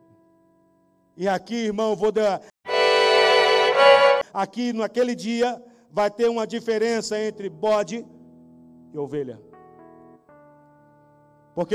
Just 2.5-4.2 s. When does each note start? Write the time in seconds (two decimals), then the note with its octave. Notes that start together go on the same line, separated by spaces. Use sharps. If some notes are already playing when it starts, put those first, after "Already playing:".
2.69 G4 A4 B4 D5 E5 F#5
3.75 B4 C#5 D5 F#5 G#5 F6